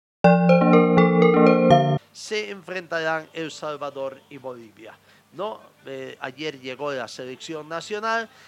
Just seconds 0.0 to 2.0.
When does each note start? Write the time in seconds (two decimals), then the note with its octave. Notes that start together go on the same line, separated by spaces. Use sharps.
0.24 F3 D5
0.49 C5
0.61 A#3 D4
0.73 A#4
0.97 F3 A4
1.22 A#4
1.34 A#3 D4
1.46 C5
1.70 D3 F5